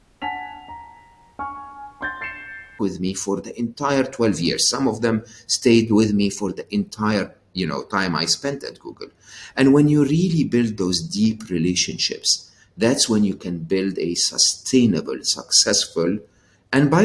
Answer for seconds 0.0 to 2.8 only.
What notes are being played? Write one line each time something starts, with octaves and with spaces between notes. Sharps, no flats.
F#5 G#5 A5 B6 F7
A#5
G#5 C#6 F6
C6 G6 A6
A6 C7 C#7 E7